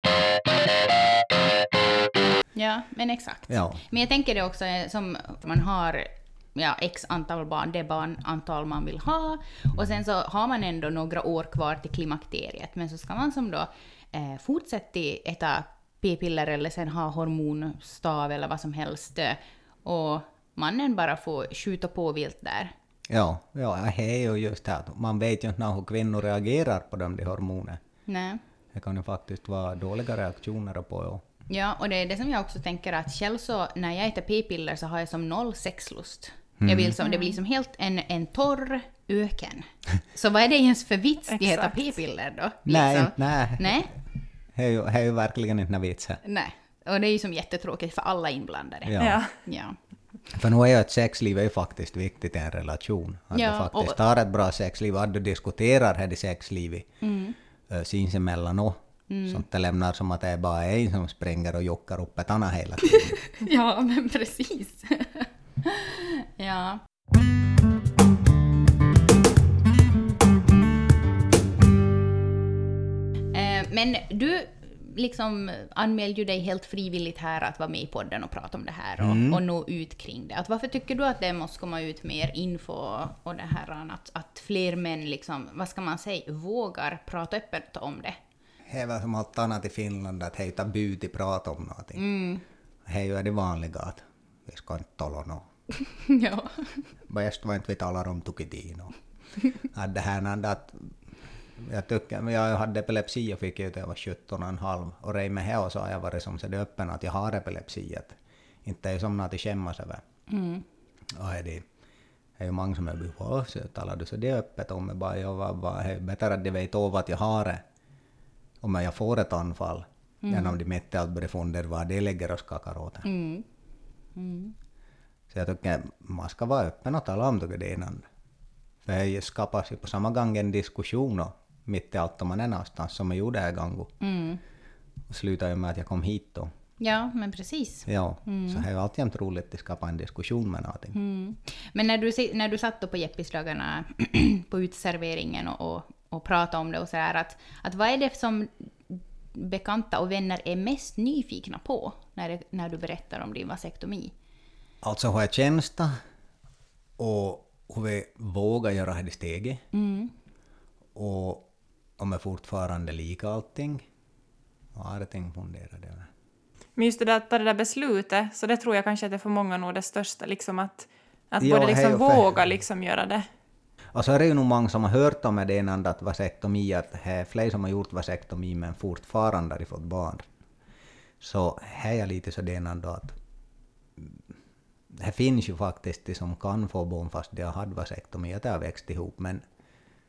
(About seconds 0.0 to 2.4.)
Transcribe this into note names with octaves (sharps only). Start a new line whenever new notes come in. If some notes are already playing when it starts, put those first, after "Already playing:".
F2 C5 D#5
C3 F3 D#5
D5
C5 D#5
F2 D5 F5
C3 F3 C5 D#5
F2 G#4 C5
D3 G3 G4 B4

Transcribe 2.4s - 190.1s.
Ja, men exakt. Ja. Men jag tänker det också som man har ja, x antal barn, det barnantal man vill ha. Och sen så har man ändå några år kvar till klimakteriet. Men så ska man som då eh, fortsätta äta p-piller eller sen ha hormonstav eller vad som helst. eh, Och mannen bara får skjuta på vilt där. Ja, ja, det är ju just det man vet ju inte hur kvinnor reagerar på de där hormoner. Nej. Det kan ju faktiskt vara dåliga reaktioner på. Ja. Ja, och det är det som jag också tänker att själv så när jag äter p-piller så har jag som noll sexlust. Mm. Jag vill som, det blir som helt en, en torr öken. Så vad är det ens för vits att äta p-piller då? Nej, Liksom. inte, nej. Nej, Det är ju, det är ju verkligen inte någon vits. nej. Och det är ju som jättetråkigt för alla inblandade. Ja. Ja. Ja. För nu är ju ett sexliv är ju faktiskt viktigt i en relation. Att Ja, du faktiskt och- har ett bra sexliv, att du diskuterar här i sexlivet Mm. mm. sinsemellan och Sånt det lämnar som att det är bara en som springer och jockar upp ett annat hela tiden. ja, men precis. ja. Men du liksom anmälde ju dig helt frivilligt här att vara med i podden och prata om det här och, och nå ut kring det. Att varför tycker du att det måste komma ut mer info och det här att, att fler män liksom, vad ska man säga, vågar prata öppet om det? Det är väl som allt annat i Finland att det är tabu till prata om någonting. Mm. Det är ju det vanliga att vi ska inte tala något. ja. Bäst var inte vi talar om tukidino. att det här att jag tycker, jag hade epilepsi och fick ut jag var 17 och en halv och här så har jag varit som så det öppen att jag har epilepsi. Att inte är som något att skämmas över. Mm. Och är det, är ju många som är bara så talar du så det öppet om mig bara jag var, var det är bättre att de vet av att jag har det om jag får ett anfall än om de mitt i allt börjar fundera vad det ligger och skakar åt en. Mm. Så jag tycker man ska vara öppen och tala om det innan. För det skapas ju på samma gång en diskussion och mitt i allt om man är någonstans som jag gjorde en gång. Mm. Och slutade ju med att jag kom hit då. Ja, men precis. Ja, så det är alltid roligt att skapa en diskussion med någonting. Mm. Men när du, när du satt då på Jeppisdagarna på uteserveringen och, och, och pratade om det och så här, att, att vad är det som bekanta och vänner är mest nyfikna på när, det, när du berättar om din vasektomi? Alltså hur jag känns det och hur vi vågar göra det steget. Och om jag fortfarande lika allting. Vad har jag tänkt fundera över? Men just det där att ta det där beslutet, så det tror jag kanske att det är för många nog det största, liksom att, att Ja, både liksom och våga liksom göra det. Och så är det ju nog många som har hört om det innan att vasektomi, att det är fler som har gjort vasektomi men fortfarande har fått barn. Så här är jag lite så det ändå att det finns ju faktiskt de som kan få barn fast de har haft vasektomi, att det har växt ihop men